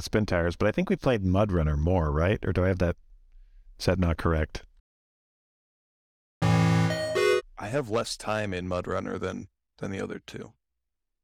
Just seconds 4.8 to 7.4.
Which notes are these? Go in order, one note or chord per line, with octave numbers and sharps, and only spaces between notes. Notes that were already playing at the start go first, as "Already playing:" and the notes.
F2 A2 E3
D#5
F#4 G#4 B4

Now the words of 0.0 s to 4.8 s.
as Spin Tires, but I think we played Mud Runner more, right? Or do I have that? That not correct?